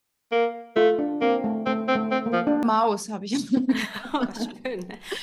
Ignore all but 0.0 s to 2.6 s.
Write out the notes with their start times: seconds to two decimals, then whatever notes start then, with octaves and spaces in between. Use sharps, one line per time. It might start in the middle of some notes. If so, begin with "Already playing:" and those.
0.32 A#3
0.76 A3 F4
0.99 D4
1.21 A#3 C4
1.44 A3
1.66 A3 C4
1.88 C4
1.96 A3
2.11 C4
2.26 A#3
2.33 F3
2.47 D4